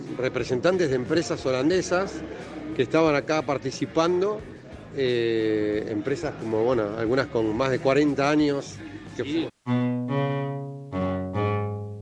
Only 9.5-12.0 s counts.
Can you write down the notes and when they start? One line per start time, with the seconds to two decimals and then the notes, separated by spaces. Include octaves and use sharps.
9.67 B2
10.09 C#3
10.92 F#2
11.35 G#2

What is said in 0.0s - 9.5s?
representantes de empresas holandesas que estaban acá participando, eh, empresas como, bueno, algunas con más de 40 años. sí,